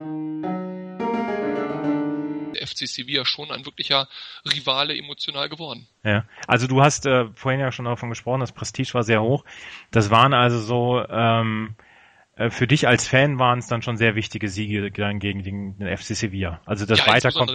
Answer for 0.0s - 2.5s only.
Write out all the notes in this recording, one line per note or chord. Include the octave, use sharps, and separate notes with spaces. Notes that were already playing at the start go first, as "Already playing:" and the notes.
Already playing: D#3 D#4
F#3 F#4
A#3 A#4
A#3 A#4
G#3 G#4
D3 D4
D3 D4
D#3 D#4
D3 D4